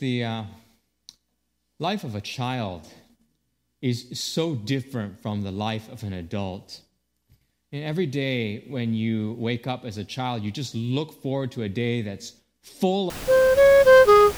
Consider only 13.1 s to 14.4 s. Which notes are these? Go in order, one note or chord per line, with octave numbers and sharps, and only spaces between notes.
C5
C#5
C5
G#4